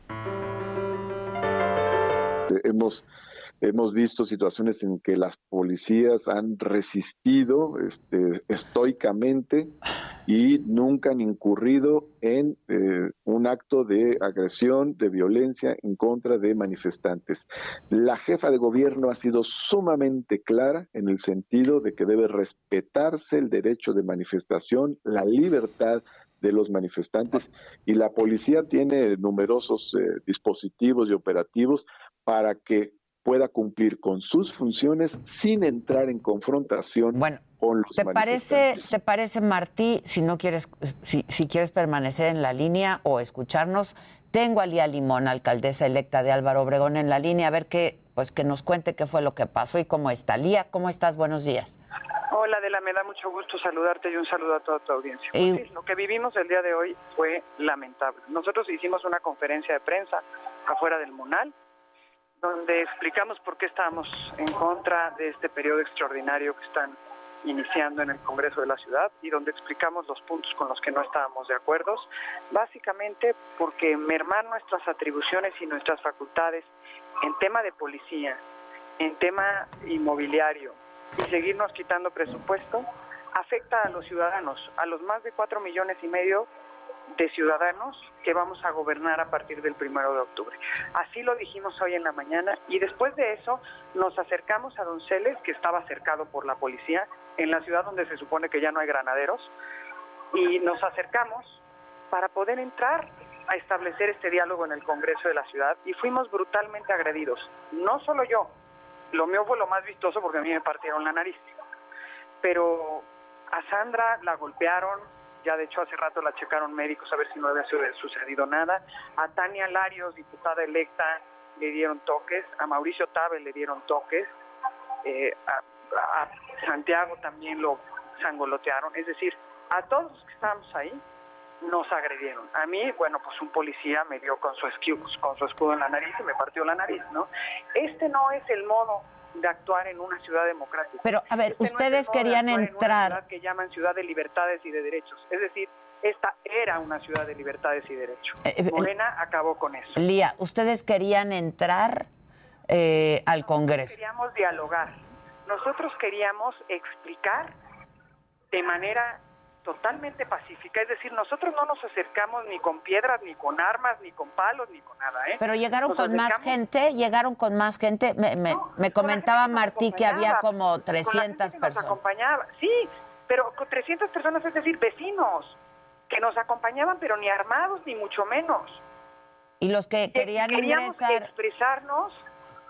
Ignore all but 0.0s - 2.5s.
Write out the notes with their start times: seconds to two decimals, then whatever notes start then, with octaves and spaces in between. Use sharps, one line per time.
0.09 A2
0.26 G3
0.42 A2
0.60 G3
0.76 G3
0.93 G3
1.10 G3
1.27 G3
1.35 F5
1.43 G2 A4 D5
1.60 G3 C5 F5
1.76 G2 A4 D5
1.87 C5
1.92 G3 A4 D5
2.09 G2 A4 D5